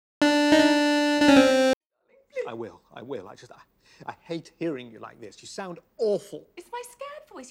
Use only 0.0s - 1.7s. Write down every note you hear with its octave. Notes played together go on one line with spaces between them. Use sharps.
D4
D#4
D4
D4
C#4
C4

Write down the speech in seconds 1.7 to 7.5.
I will. I will. I just, I, I hate hearing you like this. You sound awful. It's my voice.